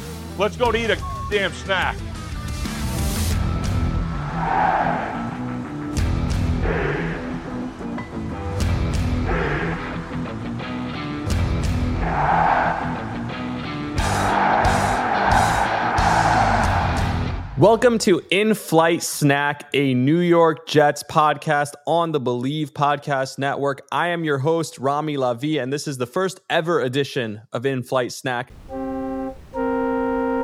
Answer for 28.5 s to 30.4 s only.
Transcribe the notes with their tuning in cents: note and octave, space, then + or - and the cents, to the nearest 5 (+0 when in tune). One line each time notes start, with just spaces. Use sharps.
C4 +25 G4 +0
C4 +0 A#4 +0